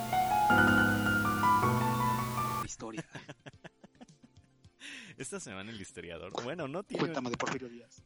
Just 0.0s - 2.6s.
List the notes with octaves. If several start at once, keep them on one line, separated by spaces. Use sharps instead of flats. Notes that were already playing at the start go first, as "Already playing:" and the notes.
Already playing: B2 A3 F5
F#5
G#5
G#2 F3 B3 F6
F#6
F6
F#6
F6
D6
B5
B2 A3 C#6
A5
B5
C#6
D6